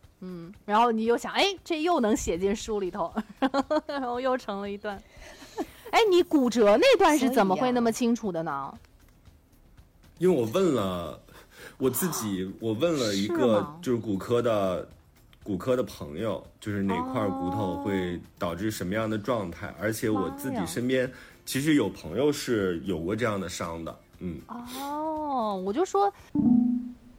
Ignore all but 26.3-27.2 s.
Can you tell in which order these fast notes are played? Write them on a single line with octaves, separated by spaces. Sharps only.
D4 G#3 A3 B3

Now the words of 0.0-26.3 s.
嗯然后你又想，哎，这又能写进书里头，然后又成了一段。哎，你骨折那段是怎么会那么清楚的呢？因为我问了我自己，我问了一个就是骨科的骨科的朋友，就是哪块骨头会导致什么样的状态，而且我自己身边其实有朋友是有过这样的伤的，嗯，哦，我就说，